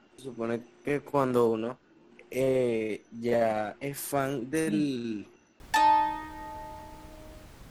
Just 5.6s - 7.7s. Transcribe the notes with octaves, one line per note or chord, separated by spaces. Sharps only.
D#4 A5